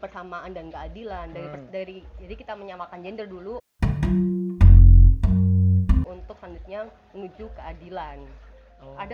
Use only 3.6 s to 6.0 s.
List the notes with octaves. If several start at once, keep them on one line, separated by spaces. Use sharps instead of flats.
D3
F#3 F4
F1
F#2
D#2 C4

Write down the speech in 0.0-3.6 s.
persamaan dan keadilan. Dari Hmm. dari jadi kita menyamakan gender dulu